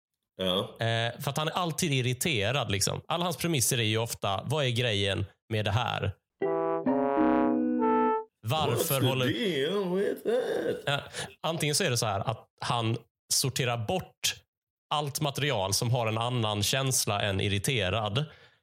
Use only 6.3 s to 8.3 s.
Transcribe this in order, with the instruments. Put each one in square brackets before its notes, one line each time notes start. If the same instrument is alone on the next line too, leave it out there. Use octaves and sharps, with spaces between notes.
[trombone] E3 [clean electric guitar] G4
[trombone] C#3 [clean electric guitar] C4 D5 A#5
[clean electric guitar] B3 D#4
[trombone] A4